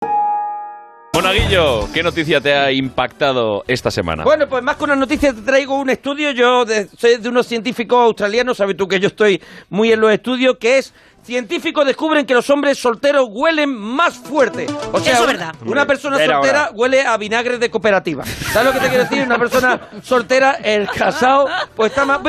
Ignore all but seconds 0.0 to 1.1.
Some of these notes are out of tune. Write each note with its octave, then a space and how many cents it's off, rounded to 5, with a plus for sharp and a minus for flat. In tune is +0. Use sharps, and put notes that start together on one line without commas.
A#4 +0 D#5 -30 G#5 +0